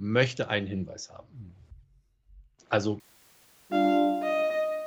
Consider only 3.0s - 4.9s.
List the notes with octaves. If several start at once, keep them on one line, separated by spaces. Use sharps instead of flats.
G3 D4 F4 F5
D#5